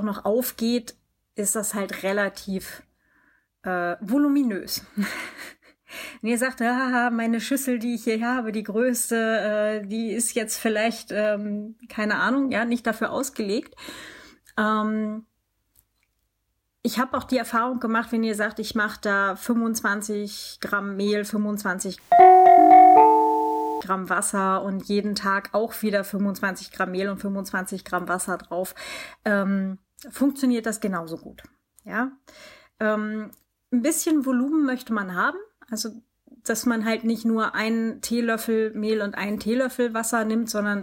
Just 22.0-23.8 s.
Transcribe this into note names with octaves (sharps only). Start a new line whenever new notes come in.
F5
F#4 F#5
F5
D#4
F#5
A4 A5